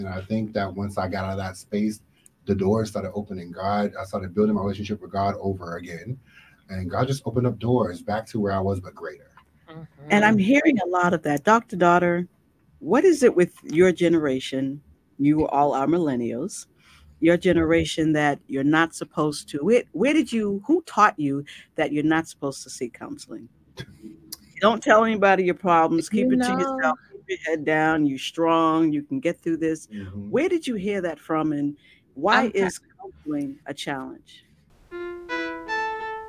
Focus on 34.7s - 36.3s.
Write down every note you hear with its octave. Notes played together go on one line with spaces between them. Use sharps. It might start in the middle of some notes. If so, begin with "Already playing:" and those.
F4
E4 B4
A4 A5